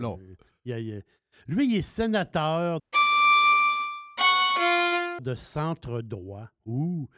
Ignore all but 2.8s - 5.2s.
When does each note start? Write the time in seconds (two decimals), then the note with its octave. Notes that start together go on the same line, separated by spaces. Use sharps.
2.93 D6
4.18 F#5 C#6
4.58 F4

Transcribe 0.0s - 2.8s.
plomb. Il y a- il y a- Lui, il est sénateur